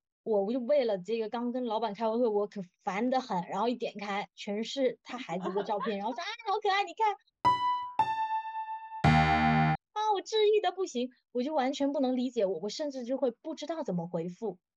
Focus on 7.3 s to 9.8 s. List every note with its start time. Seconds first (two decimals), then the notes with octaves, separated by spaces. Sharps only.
7.45 B5
7.99 A5
9.04 D#2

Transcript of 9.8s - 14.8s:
啊，我治愈的不行，我就完全不能理解，我我甚至就会不知道怎么回复，